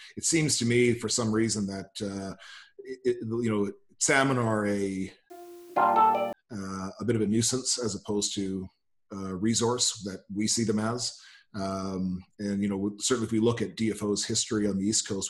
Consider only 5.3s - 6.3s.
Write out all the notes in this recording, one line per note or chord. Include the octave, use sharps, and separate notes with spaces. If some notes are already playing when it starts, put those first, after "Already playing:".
Already playing: F4
A#2 G3 D4 F4
A4
D5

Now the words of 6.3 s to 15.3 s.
uh, a bit of a nuisance as opposed to a resource that we see them as. Um, and you know, certainly if we look at DFO's history on the East Coast